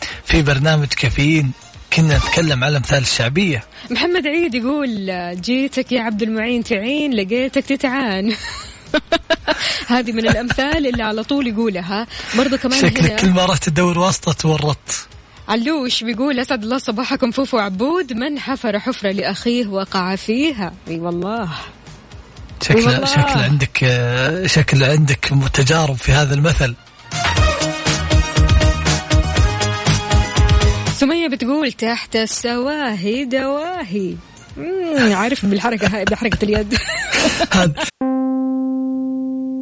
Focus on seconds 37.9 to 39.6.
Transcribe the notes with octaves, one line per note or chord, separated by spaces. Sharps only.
C4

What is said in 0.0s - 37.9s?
في برنامج كافيين. كنا نتكلم على أمثال الشعبية. محمد عيد يقول جيتك يا عبد المعين تعين لقيتك تتعان. هذه من الأمثال اللي على طول يقولها. برضو كمان شكلك كل هنا ما رحت تدور واسطة تورطت علوش بيقول؟ أسعد الله صباحكم. فوفو عبود. من حفر حفرة لأخيه وقع فيها؟ أي والله. شكل. شكل عندك آه، شكل عندك تجارب في هذا المثل. سمية بتقول تحت السواهي دواهي. عارف بالحركة هاي بحركة اليد. هذا